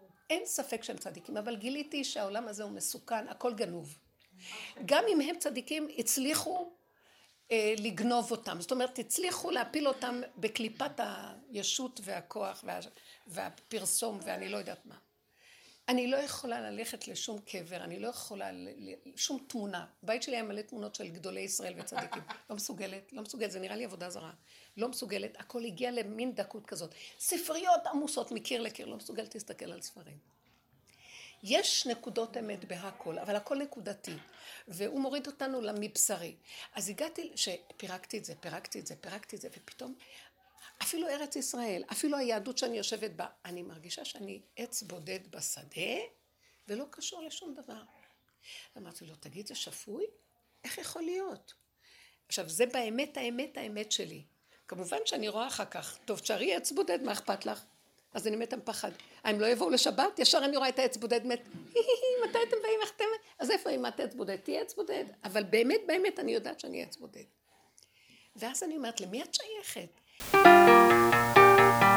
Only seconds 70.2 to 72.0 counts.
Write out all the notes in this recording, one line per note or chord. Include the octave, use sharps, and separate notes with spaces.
G4
G3 F4
A#3
A#2
A#2
A#2 G4
A#2
G3